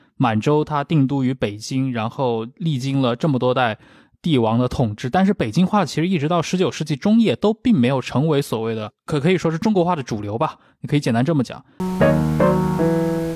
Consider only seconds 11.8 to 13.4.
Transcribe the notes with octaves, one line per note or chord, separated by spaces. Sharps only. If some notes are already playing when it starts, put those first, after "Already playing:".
Already playing: F#3
D#2 C#5 D#5
F#3 C5 D5
E3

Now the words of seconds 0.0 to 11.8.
满洲它定都于北京，然后历经了这么多代帝王的统治，但是北京话其实一直到十九世纪中叶都并没有成为所谓的可可以说是中国话的主流吧，你可以简单这么讲。